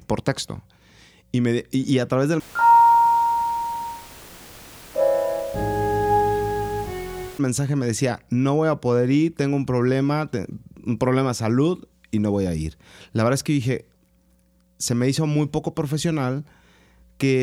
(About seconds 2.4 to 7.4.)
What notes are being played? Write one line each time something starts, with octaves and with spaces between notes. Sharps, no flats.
A#5 F6
E3 C5 C#5 D#5
A1 G#2 G#4
G#5
F1 F#4